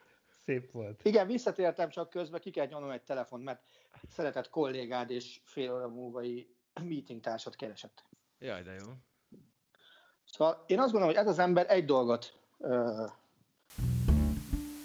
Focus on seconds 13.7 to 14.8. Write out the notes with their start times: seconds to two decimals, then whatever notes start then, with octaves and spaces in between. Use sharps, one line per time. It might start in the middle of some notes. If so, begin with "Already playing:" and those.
13.78 B1 E2
14.08 F#1 D2
14.37 D3
14.53 D4